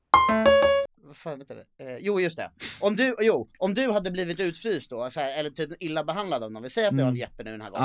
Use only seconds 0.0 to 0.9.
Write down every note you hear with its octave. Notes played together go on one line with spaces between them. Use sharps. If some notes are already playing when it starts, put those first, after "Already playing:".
C6
A3
C#5
C#5